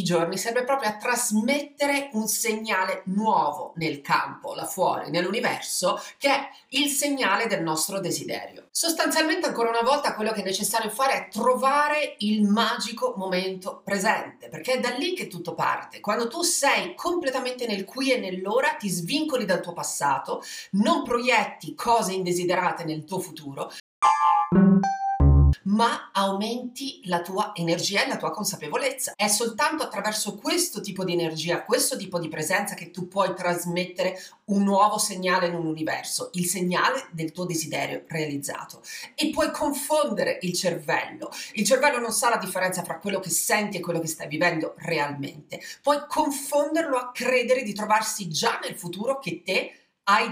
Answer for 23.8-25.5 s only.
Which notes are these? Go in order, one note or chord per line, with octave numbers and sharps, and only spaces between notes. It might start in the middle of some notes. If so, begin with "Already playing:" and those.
G#5 A5 C6 D6
F3 G3
G5
D2 C#3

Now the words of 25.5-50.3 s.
ma aumenti la tua energia e la tua consapevolezza. È soltanto attraverso questo tipo di energia, questo tipo di presenza che tu puoi trasmettere un nuovo segnale in un universo, il segnale del tuo desiderio realizzato. E puoi confondere il cervello. Il cervello non sa la differenza tra quello che senti e quello che stai vivendo realmente. Puoi confonderlo a credere di trovarsi già nel futuro che te hai